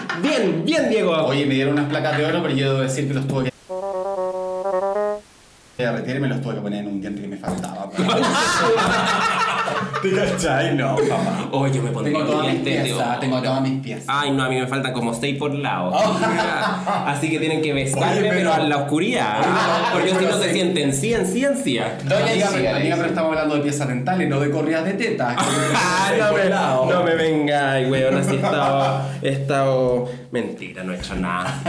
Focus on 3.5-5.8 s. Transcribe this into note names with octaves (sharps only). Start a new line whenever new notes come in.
F#3
G3
F#3
G3
F#3
F#3
G3
F#3
G3
G#3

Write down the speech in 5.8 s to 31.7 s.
derretir y me los tuve que poner en un diente que me faltaba. ¿Te cachai? No, papá. Oye, me pondría Tengo todas mis piezas, tengo todas mis piezas. Ay, no, a mí me faltan como seis por lado. Así que tienen que besarme, Oye, pero pero- en la oscuridad. Ah, Porque si pero no se sí. sienten cien, ciencia. Doña amiga, pero, le amiga, pero estamos hablando de piezas dentales, no de corridas de tetas. Ah, no, me, no me vengáis, weón. Así he estado, he estado. Mentira, no he hecho nada.